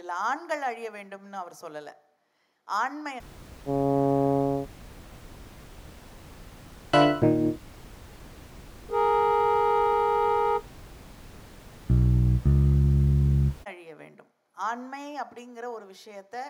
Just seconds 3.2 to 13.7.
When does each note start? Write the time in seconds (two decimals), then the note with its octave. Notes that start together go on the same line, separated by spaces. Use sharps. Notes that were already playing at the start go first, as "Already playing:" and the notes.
3.68 C#3
6.93 D3 F4 B4 E5 F#6
7.22 A#2 D#3
8.90 G#4 A#4
11.90 B1
12.46 C#2